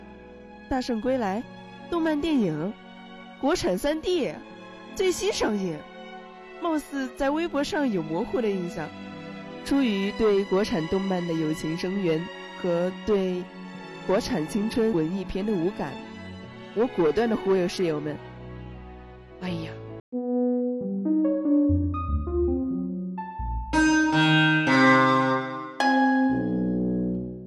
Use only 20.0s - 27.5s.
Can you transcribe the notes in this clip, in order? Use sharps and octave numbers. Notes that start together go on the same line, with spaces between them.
B3
G3
D#4
C#5
D4
F2
D#6
D2
F4
C4
F#3
A5
A#1
D#4
D#3
C3
C4 G#5
B1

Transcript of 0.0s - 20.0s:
《大圣归来》动漫电影，国产 3D，最新上映，貌似在微博上有模糊的印象。出于对国产动漫的友情声源和对国产青春文艺片的无感，我果断的忽悠室友们：“哎呀！”